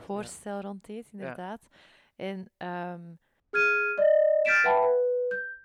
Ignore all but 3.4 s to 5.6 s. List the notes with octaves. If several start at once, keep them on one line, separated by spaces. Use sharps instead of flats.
G#4 F6 G#6 D#7
D5 D#5
F6 G6 A6 B6 D7 E7
B4 E5 F#5 G5 A5 B5
B4
G6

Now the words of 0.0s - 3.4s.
Voorstel rond deed, inderdaad. En ehm,